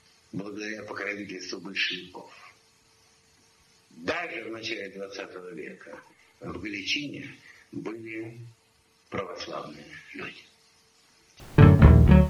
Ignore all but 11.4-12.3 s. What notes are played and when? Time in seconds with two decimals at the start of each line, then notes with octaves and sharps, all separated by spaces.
11.58 F#2 A2 D3
11.79 A#1 D#2 A2
12.07 D2 D#3 F#3